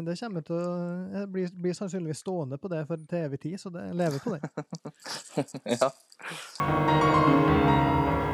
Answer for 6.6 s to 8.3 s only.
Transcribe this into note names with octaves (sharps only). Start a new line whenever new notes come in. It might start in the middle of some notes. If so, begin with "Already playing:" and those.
Already playing: G1 C#6
D#3
D#3 A#5
C#6
D#3
C6
C#3
C#2
C#2 A#5
C#2
G#1